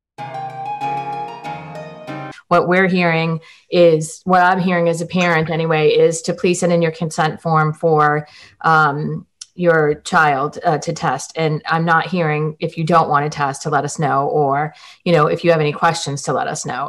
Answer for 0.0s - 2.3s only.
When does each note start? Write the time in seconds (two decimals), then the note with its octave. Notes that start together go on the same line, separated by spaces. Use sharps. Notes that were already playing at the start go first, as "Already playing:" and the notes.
0.18 C3 D#3 A#3 G#5
0.34 G5
0.50 G5
0.65 G#5
0.81 C#3 F3 A#3 G#5
0.97 G#5
1.13 G#5
1.28 A#5
1.44 F2 D#3 A#3 G#5
1.75 D#5
2.07 C#3 G3 C4 D#4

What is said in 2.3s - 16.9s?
what we're hearing is what I'm hearing as a parent anyway is to please send in your consent form for um, your child uh, to test. And I'm not hearing if you don't want to test to let us know, or, you know, if you have any questions to let us know.